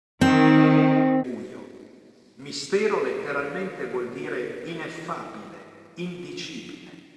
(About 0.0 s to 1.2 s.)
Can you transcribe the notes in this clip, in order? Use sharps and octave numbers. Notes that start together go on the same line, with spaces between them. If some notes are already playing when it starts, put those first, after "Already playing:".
D#3 C4